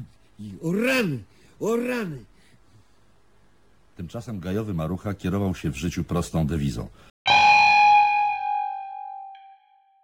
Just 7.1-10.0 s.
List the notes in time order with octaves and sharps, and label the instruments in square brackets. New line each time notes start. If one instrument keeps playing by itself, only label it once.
[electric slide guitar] G5 G#5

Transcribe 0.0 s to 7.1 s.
O rany, o rany. Tymczasem gajowy Marucha kierował się w życiu prostą dewizą.